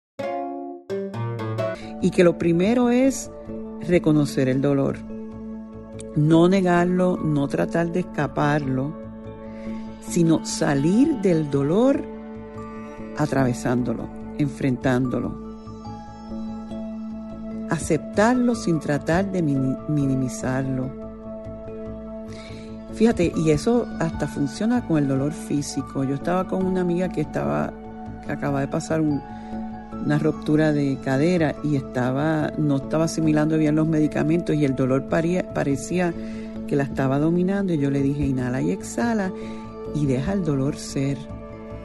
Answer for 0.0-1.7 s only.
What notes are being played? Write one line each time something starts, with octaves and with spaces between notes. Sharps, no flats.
C#4 F4
G3
A#2
A2
F#3 E4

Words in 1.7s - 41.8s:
y que lo primero es reconocer el dolor. No negarlo, no tratar de escaparlo, sino salir del dolor atravesándolo, enfrentándolo. Aceptarlo sin tratar de minimizarlo Fíjate, y eso hasta funciona con el dolor físico. Yo estaba con una amiga que estaba, que acaba de pasar una ruptura de cadera y estaba, no estaba asimilando bien los medicamentos y el dolor parecía que la estaba dominando. Y yo le dije, inhala y exhala y deja el dolor ser.